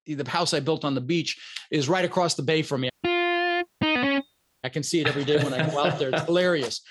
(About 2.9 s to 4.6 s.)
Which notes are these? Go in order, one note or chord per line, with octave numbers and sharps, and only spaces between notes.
F4
D#4
B3
C#4